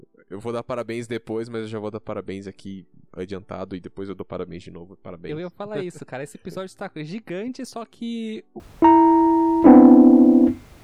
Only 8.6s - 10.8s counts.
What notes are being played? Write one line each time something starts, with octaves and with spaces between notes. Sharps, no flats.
E4 A#5
B3 C4 D4 E4